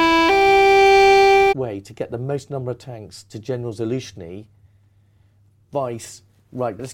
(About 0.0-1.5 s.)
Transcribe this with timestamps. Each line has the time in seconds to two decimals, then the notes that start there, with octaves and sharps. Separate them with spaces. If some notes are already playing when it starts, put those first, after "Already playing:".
Already playing: E4
0.29 G4